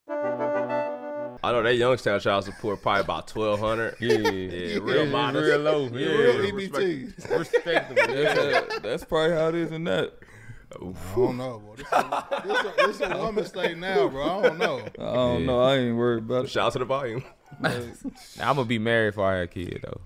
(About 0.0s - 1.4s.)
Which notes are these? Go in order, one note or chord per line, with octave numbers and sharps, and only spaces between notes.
D4 E4
B2 G4
D4 E4 A4
B2 G4 B4
D4 E5 A5
B3
D4
B2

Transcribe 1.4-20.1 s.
I know that Youngstown child support probably about twelve hundred. Yeah. Yeah, real Yeah, modest. real low. Yeah, Yeah, Real respect- EBT. Respectable. That's, uh, that's probably how it is in that. I don't know, bro. This is a, this a, this a woman state now, bro. I don't know. I don't know. I ain't worried about it. Shout out to the volume. I'm gonna be married before I have a kid though.